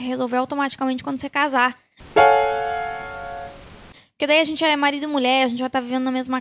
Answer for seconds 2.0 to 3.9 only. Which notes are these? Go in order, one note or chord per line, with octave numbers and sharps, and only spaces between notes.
A4 C#5 F5 F#5 G#5